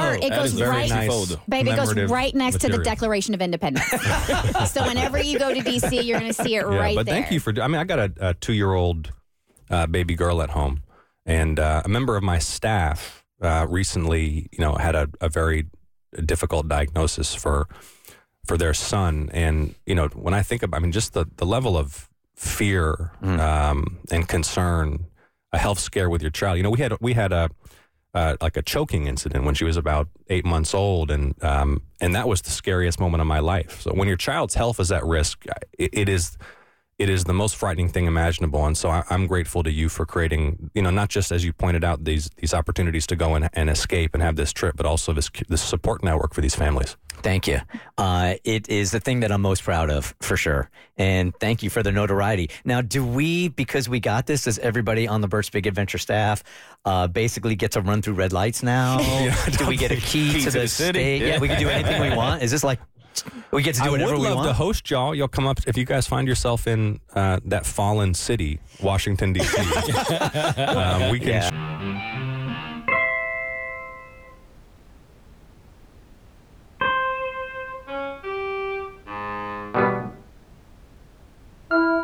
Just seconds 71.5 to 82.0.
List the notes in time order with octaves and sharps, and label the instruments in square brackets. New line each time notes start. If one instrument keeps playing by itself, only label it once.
[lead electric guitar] D#2
G2 G3
A2 G5
C3
D#2 A#3
[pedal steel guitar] C5 E5
C5
[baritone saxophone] C#4
G4
G#2
[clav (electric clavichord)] B2 G3 B3
[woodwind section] E4 [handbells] F6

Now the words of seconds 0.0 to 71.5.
Bert, it goes very right, nice. baby, it goes right next to the. Declaration of Independence. so whenever you go to DC, you're going to see it Yeah, right but there. thank you for. I mean, I got a, a two year old uh, baby girl at home, and uh, a member of my staff uh, recently, you know, had a, a very difficult diagnosis for for their son, and you know, when I think about, I mean, just the the level of fear um, and concern, a health scare with your child. You know, we had we had a uh, like a choking incident when she was about eight months old, and um, and that was the scariest moment of my life. So when your child's health is at risk, it, it is it is the most frightening thing imaginable. And so I, I'm grateful to you for creating, you know, not just as you pointed out these these opportunities to go and, and escape and have this trip, but also this this support network for these families. Thank you. Uh, it is the thing that I'm most proud of, for sure. And thank you for the notoriety. Now, do we, because we got this, does everybody on the Bert's Big Adventure staff uh, basically get to run through red lights now? do we get a key, to, the, city. state? Yeah. we can do anything we want. Is this like we get to do I whatever would we love want? to host y'all. You'll come up if you guys find yourself in uh, that fallen city, Washington D.C. um, we can Yeah.